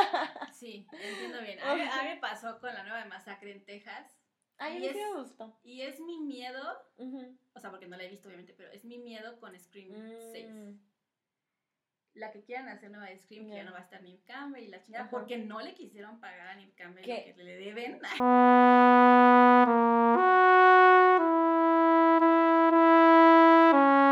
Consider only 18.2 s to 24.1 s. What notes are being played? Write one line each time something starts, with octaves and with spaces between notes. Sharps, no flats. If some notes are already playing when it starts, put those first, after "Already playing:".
Already playing: B3
A#3
F#4
E4
E4
E4
C#4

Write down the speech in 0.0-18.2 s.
Sí, entiendo bien. A mí, me pasó con la nueva de Masacre en Texas. Ay, me gustó. Y es mi miedo, o sea, porque no la he visto obviamente, pero es mi miedo con Scream 6 la que quieran hacer nueva Scream, que ya no va a estar Nip Campbell y la chingada, porque no le quisieron pagar a Nip Campbell lo que le deben.